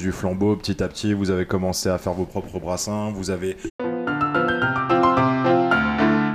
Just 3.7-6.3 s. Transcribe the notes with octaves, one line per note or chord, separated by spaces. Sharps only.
F3 B3
D3 F6
E6
F3 B3 F6
G6
C3 F6
D6
F3 C4 F4 E6
C6
C3 D6
F3 C4 F4
D2 F6
D3 A3 E4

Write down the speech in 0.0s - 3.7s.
du flambeau Petit à petit, vous avez commencé à faire vos propres brassins. Vous avez,